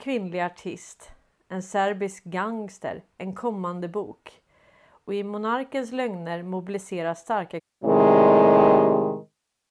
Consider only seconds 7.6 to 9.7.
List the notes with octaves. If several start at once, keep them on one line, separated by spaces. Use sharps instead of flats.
A2 C3 D#3 G3 G#3